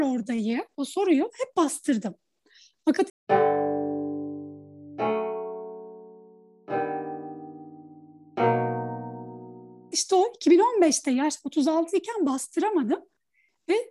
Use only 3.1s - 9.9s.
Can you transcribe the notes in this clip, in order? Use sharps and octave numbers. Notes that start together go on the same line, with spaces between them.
G2 D3 G3
F#3 A3 C#4
G2 D#3 G3 B3
B2 F#3 A#3 D#4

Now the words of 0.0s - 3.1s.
orada ya? O soruyu hep bastırdım. Fakat